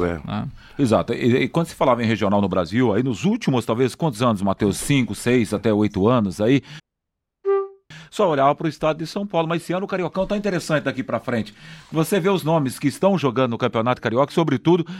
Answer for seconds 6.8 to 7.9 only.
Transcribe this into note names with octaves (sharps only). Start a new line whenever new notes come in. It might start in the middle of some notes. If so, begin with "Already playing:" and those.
G4